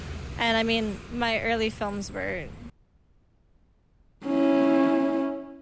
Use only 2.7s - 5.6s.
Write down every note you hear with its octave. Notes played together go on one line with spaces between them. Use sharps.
C#4 E4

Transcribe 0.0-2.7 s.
And I mean, my early films were